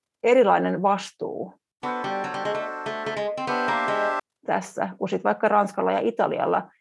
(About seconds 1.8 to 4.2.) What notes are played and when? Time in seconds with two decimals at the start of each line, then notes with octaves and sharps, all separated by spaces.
1.83 B3 D4 F#4 A4 C5
2.04 G3
2.24 F#3
2.34 G3
2.45 G#3
2.55 A3
2.86 A3
3.06 A3
3.17 G#3
3.37 C4
3.47 B3 D4 G4 C5 E5
3.68 A#3
3.88 G#3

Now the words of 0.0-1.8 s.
erilainen vastuu